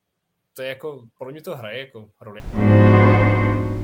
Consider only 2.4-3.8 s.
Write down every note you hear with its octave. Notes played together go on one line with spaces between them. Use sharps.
G#2 F3 B3 D4 F#4 C5